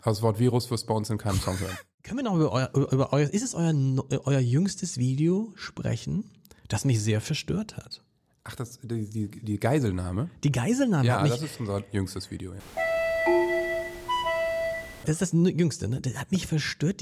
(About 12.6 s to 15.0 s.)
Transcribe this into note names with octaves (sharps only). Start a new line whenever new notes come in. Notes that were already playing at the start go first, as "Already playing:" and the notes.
E5 F#5
F4 G#5 A5
B5
E5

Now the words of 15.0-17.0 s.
Das ist das Jüngste, ne? Das hat mich verstört.